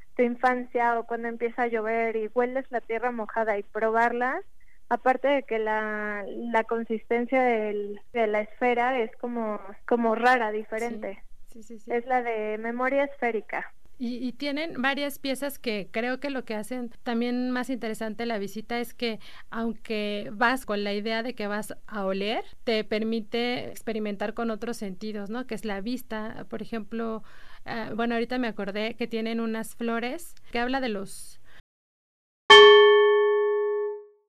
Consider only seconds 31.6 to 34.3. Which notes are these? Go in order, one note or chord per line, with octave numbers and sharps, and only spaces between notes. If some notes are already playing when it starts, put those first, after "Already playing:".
G#4 A5 C#6 A6 C#7 G7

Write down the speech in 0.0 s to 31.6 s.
tu infancia o cuando empieza a llover y hueles la tierra mojada y probarla, aparte de que la, la consistencia del, de la esfera es como, como rara, diferente. Sí, sí, sí, es la de memoria esférica. Y, tienen varias piezas que creo que lo que hacen también más interesante la visita es que aunque vas con la idea de que vas a oler, te permite experimentar con otros sentidos, ¿no? Que es la vista, por ejemplo, ah, bueno, ahorita me acordé que tienen unas flores que habla de los